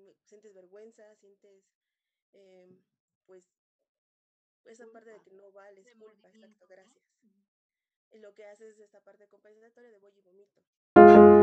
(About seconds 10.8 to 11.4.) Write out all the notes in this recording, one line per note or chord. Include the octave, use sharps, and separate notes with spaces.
G#3 F4
G#3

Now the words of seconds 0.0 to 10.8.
sientes vergüenza, sientes, em, pues, esa parte de que no vales, culpa, exacto, gracias. Y lo que haces es esta parte compensatoria de voy y vomito.